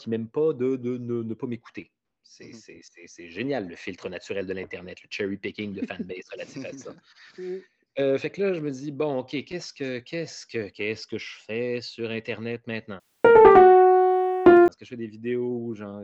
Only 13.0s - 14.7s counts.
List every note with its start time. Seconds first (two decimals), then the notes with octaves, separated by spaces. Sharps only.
13.24 A#4
13.35 A4
13.45 G4
13.55 F#4
14.46 F4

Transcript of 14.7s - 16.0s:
Est-ce que je fais des vidéos, genre